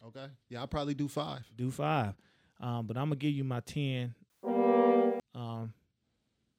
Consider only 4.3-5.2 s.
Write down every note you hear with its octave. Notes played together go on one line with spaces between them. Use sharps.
G3 A#3 B3